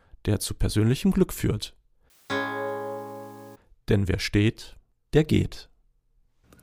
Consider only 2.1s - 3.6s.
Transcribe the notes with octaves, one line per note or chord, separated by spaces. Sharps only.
A2 G#3 C#4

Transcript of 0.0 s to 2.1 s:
der zu persönlichem Glück führt.